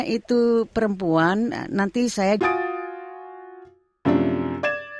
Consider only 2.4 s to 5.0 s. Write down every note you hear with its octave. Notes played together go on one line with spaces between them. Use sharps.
F4 F#4 G#5 D#6 A6 D7
F#2 C3 F3 A3 D4
D5 G#6 E7